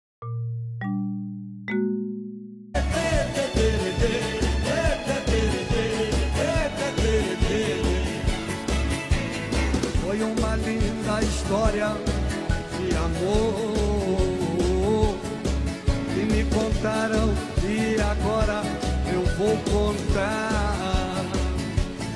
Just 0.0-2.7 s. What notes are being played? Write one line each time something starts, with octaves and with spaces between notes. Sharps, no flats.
A#2
G3 D4
G#3 A#3 F#4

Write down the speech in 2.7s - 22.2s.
Foi uma linda história de amor contaram e agora eu vou contar.